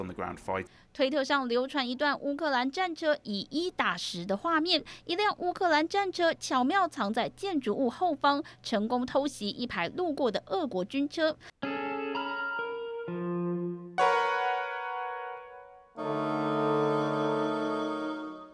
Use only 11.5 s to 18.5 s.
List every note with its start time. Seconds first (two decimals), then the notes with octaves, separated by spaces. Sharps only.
11.63 C#4 G#4 A4
12.15 A#5 B5 F6
12.59 A#4
13.08 F3
13.98 A#4 B4 C#5 F#5
15.98 D3 F#3 A3 D#4 A#4 C#5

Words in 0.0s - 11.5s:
on the ground fight. 推特上流传一段乌克兰战车以一打十的画面，一辆乌克兰战车巧妙藏在建筑物后方，成功偷袭一排路过的俄国 国 军车。